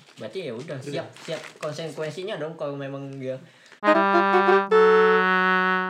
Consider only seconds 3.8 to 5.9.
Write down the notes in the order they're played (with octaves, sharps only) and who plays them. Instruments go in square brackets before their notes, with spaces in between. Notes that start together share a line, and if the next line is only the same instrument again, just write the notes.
[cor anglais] G#3 [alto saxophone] D#4
[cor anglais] G3 [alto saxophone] E4
[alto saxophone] F4
F#4
F#4
G4
[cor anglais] F#3 [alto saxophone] A4